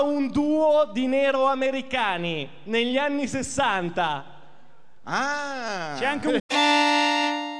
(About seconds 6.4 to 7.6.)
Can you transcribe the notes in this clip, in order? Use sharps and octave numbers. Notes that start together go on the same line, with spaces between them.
D4 F5 A#5